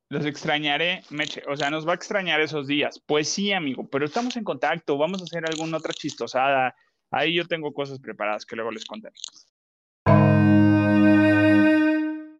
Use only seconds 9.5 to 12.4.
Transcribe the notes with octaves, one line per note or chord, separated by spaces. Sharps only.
G#2 D3 D#4 E5